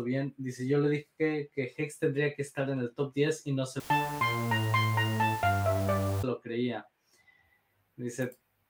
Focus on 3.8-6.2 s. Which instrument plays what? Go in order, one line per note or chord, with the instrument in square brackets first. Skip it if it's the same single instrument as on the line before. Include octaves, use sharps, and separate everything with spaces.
[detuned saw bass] D3 [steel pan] A5
[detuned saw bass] A#2 [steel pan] C6
[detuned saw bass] A2 [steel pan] A#5
[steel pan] C6
A#5
A5
[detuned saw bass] G2 [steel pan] F5
[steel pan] E5
D5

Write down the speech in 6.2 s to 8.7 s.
lo creía. Dice,